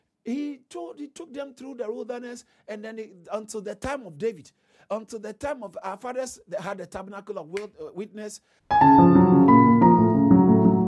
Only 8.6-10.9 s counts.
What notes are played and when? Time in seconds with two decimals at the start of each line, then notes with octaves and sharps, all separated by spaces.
8.71 G#5
8.81 C#3 A5
8.98 F3
9.15 F#3
9.32 C#3
9.48 A#2 B5
9.65 A#2
9.81 F3 A#5
9.98 A2
10.14 C#3
10.31 F#3
10.48 A2
10.65 F#3